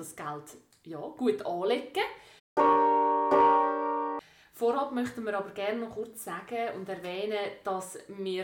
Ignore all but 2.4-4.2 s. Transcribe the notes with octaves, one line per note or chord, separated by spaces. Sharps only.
D4 G4 A#4 C#5
D4 G4 A#4 C#5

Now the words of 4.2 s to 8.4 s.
Vorab möchten wir aber gerne noch kurz sagen und erwähnen, dass wir